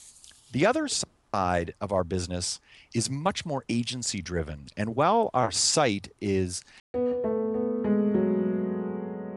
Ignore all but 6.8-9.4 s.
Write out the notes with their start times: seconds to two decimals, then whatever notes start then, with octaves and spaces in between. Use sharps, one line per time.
6.94 B3
7.11 B3
7.24 A3
7.54 B3
7.84 G#3
8.14 F#3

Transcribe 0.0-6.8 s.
The other side of our business is much more agency driven and while our site is